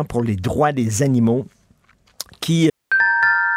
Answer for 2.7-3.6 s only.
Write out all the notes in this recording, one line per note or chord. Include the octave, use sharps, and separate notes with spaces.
G6
A#5 A6
F6 A6